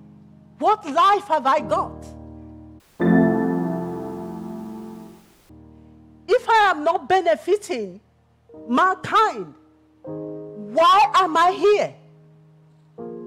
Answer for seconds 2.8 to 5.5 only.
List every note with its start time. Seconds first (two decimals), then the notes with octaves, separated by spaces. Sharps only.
3.00 C2 F2 A3 A4 A6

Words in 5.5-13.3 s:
If I am not benefiting mankind, why am I here?